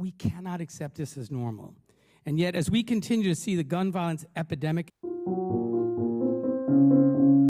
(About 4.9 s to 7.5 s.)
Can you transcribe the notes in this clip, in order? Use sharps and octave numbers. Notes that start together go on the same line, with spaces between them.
F4
F#3
A#2
F4
A#2
C4
C4
C#3
C4
C#3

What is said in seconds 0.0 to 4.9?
we cannot accept this as normal. And yet, as we continue to see the gun violence epidemic